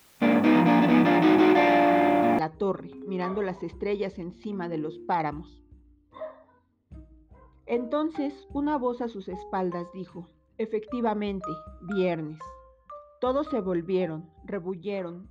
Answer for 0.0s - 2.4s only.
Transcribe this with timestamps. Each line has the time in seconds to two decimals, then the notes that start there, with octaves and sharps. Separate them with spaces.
0.22 G#2 A#3 D4
0.44 B3 D#4
0.55 F3
0.66 A#3 D4
0.82 D4
0.88 G#2 B3 D#4
1.05 D4 F4
1.21 G#2 D#4 F#4
1.38 D#4 F#4
1.55 F#2 D4 F4
1.88 F#2
2.22 A#2